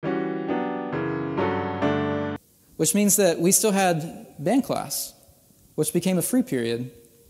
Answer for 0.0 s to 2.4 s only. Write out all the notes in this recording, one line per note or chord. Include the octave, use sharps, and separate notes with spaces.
E3 G3 C#4 F#4
F#3 B3 D4 G4
F#2 C#3 E3
G2 F#3 C#4 F#4 A4
G2 D3 A3 D4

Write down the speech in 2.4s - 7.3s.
which means that we still had band class, which became a free period.